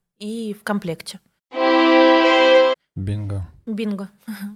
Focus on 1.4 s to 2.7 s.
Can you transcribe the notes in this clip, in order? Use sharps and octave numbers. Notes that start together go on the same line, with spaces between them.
C4 E4 G4
C5